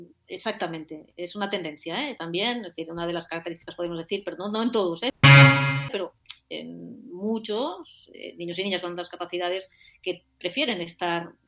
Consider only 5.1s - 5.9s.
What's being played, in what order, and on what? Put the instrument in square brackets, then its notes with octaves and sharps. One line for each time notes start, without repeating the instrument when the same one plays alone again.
[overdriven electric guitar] C#3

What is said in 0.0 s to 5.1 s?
exactamente. Es una tendencia, ¿eh? También, es decir, una de las características podemos decir, pero no, no en todos, ¿eh?